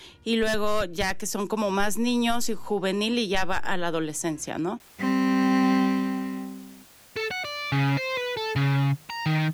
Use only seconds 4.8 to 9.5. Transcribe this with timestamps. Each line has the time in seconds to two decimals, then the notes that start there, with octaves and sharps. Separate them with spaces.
5.00 G3 C4
7.16 A4
7.31 F#5
7.45 D5
7.72 C#3
7.97 C5
8.17 B4
8.37 A4
8.56 C#3
9.10 A#5
9.26 D#3